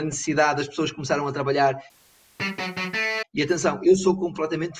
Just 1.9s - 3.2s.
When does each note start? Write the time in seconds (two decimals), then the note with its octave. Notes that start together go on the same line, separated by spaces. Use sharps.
2.41 G3
2.59 F#3
2.78 F#3
2.94 A3